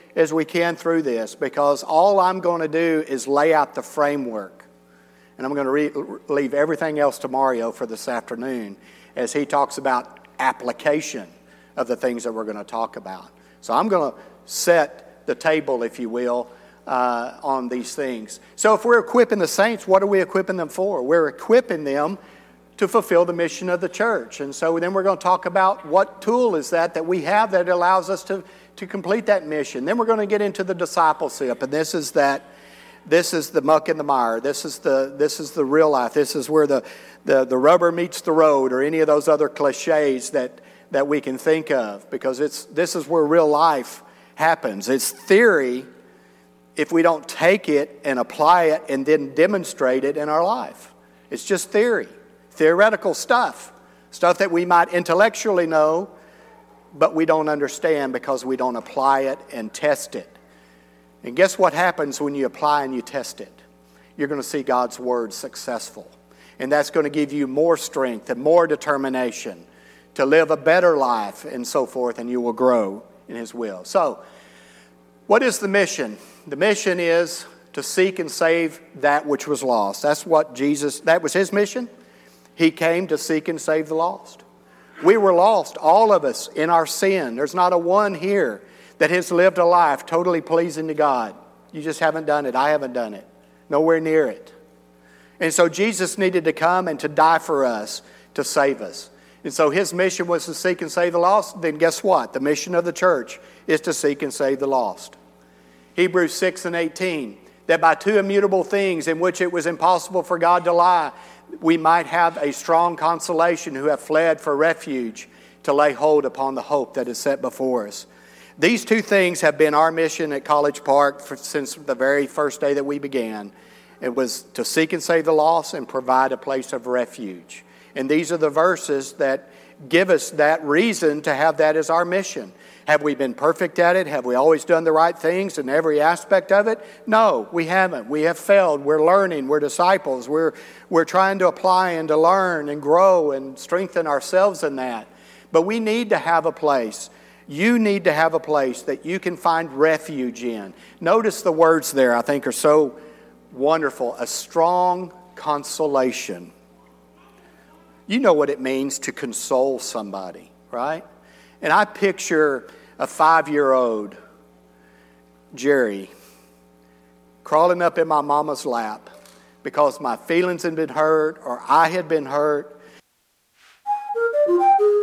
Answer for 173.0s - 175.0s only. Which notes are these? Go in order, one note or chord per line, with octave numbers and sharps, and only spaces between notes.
G#5
A#4
D5
F4
G5
G#4